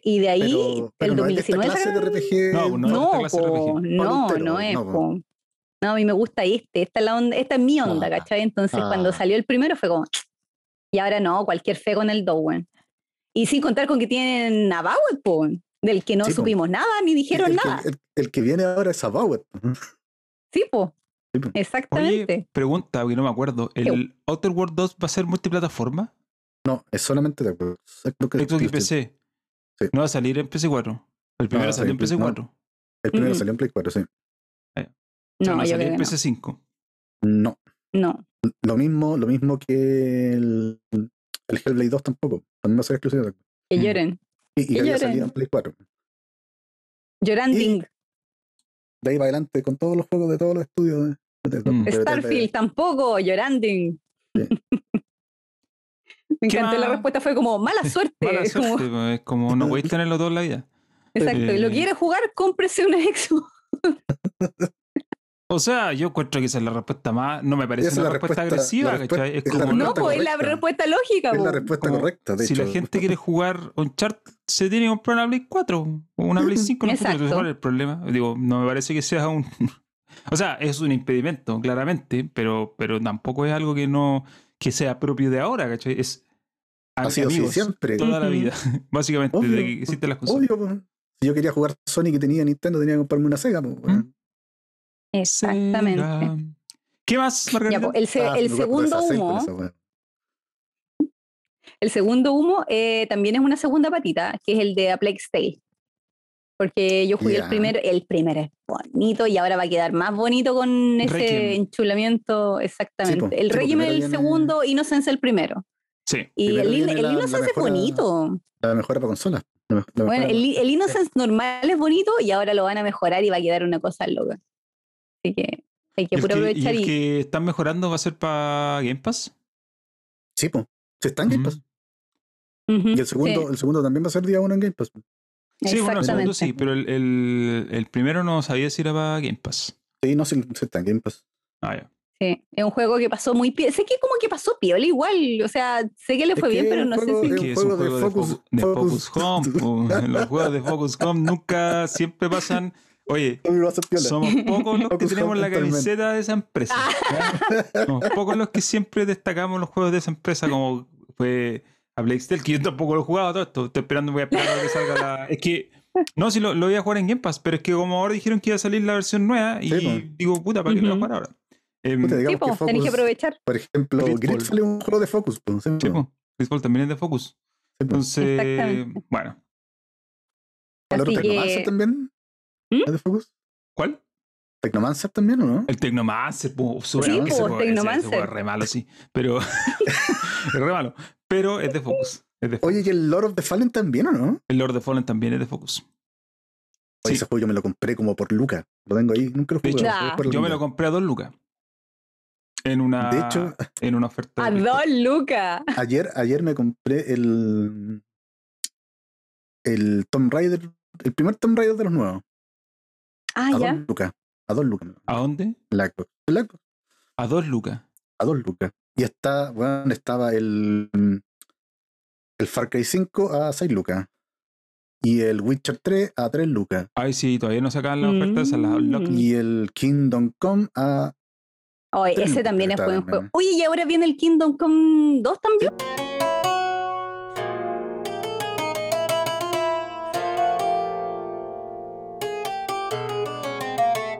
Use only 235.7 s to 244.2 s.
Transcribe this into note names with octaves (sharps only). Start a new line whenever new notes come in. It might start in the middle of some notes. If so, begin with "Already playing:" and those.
Already playing: A#2 F#3
C4
C#4
E4
F#4
A#2 F3 G#3
G4
A4
G#4
D#4
D#4
E4
E4
E4
F4
E4
A#2 F3 A3 F4
F#4
G4
G#4
G4
G4
B2 G#3 A4
G#4
D4
C#4
C4
A#3
A3